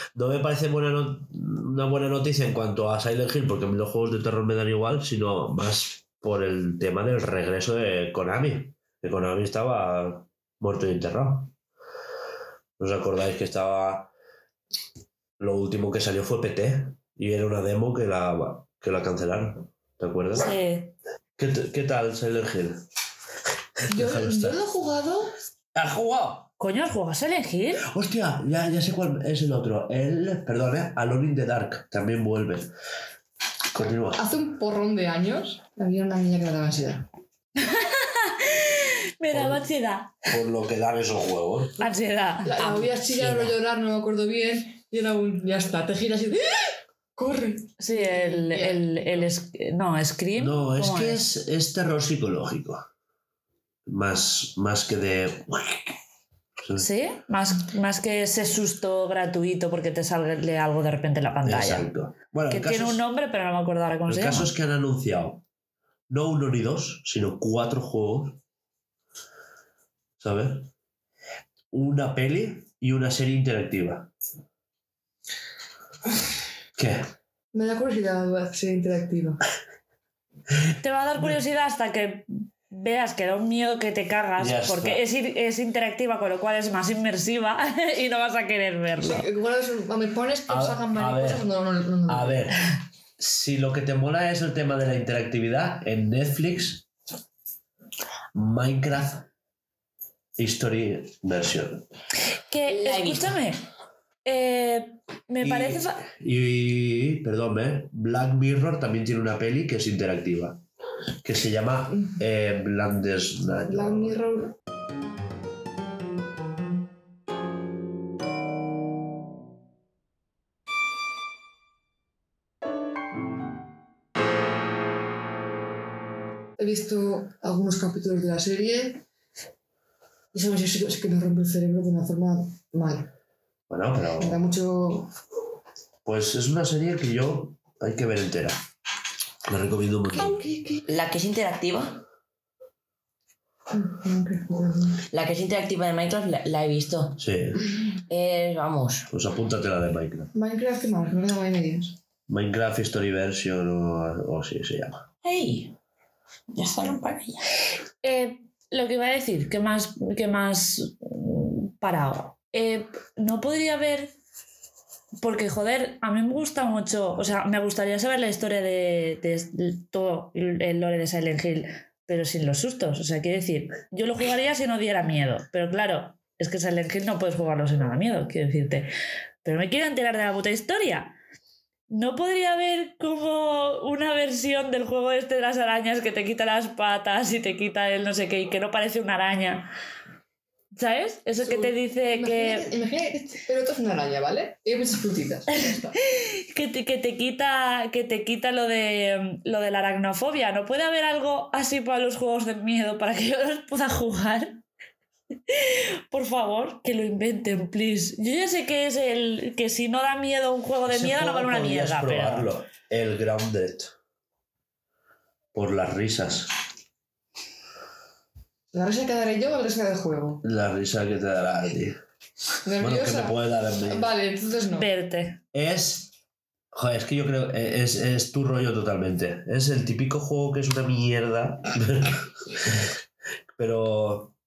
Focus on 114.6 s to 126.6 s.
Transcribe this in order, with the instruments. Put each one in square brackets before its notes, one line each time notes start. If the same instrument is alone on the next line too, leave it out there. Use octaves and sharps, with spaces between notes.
[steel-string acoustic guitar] D#5
C#3
G#3
G2
D2
A#4
A5
G3
F3
B4
D#3
F3
[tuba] F#2 [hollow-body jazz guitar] F3 G#4
[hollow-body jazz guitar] B1 [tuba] D#3 [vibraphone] D5 F#5
[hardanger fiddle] D6
[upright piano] D4 D#4 A4 B4 C#5 E5
G5 C6 C#6 G6 C7 C#7
F2 A2 C3
D#2 F#5
[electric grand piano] A#1 A2 A3 G#4 C5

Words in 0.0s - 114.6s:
no me parece buena no- una buena noticia en cuanto a Silent Hill, porque a mí los juegos de terror me dan igual, sino más por el tema del regreso de Konami. Que Konami estaba muerto y enterrado. ¿No os acordáis que estaba... Lo último que salió fue PT, Y era una demo que la, que la cancelaron. ¿Te acuerdas? Sí. ¿Qué, qué tal Silent Hill? Yo, yo lo he jugado. ¿Has jugado? Coño, ¿has jugado a Silent Hill? Hostia, ya, ya sé cuál es el otro. El, perdón, ¿eh? Alone in the Dark también vuelve. Continúa. Hace un porrón de años había una niña que me daba ansiedad. Me daba ansiedad. Por lo que dan esos juegos. Ansiedad. La, la oía chillar o llorar, no me acuerdo bien. Y era un. Ya está, te giras y. ¡Ah! ¡Corre! Sí, el, el, el, es- no, Scream. No, es ¿cómo que es, es terror psicológico. Más, más que de. Sí, más, más que ese susto gratuito porque te sale algo de repente en la pantalla. Exacto. Bueno, Que el caso, tiene un nombre, pero no me acuerdo ahora cómo el se caso llama. es que han anunciado no uno ni dos, sino cuatro juegos. ¿Sabes? Una peli y una serie interactiva. ¿Qué? Me da curiosidad ser interactiva. Te va a dar curiosidad hasta que veas que da un miedo que te cagas Ya porque es, es interactiva, con lo cual es más inmersiva y no vas a querer verlo. Igual es- me pones que A- salgan mariposas. ver. No, no, no, no. A ver, si lo que te mola es el tema de la interactividad, en Netflix, Minecraft History Version. Que, La escúchame, eh, me Y- parece... Y, perdón, ¿eh? Black Mirror también tiene una peli que es interactiva, que se llama eh, Mirror,